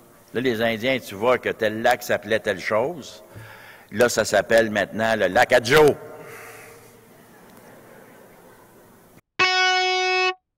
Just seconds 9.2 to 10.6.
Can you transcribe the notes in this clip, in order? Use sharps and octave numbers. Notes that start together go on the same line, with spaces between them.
F#4 F#5